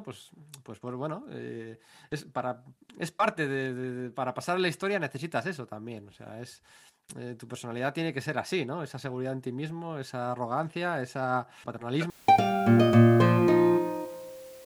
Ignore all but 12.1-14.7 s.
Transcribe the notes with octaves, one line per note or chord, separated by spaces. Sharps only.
G5
G3 F5
A#2
D#5
A#2
F3 C5
D#4